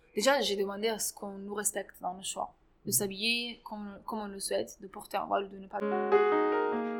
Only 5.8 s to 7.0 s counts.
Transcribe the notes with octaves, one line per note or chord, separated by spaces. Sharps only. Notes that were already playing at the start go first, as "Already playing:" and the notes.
Already playing: G#3 C#4
F#4
F#4 G#4
D#4
A#4
A#3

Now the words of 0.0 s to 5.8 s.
Déjà, j'ai demandé à ce qu'on nous respecte dans nos choix, de s'habiller comme, comme on le souhaite, de porter un voile ou de ne pas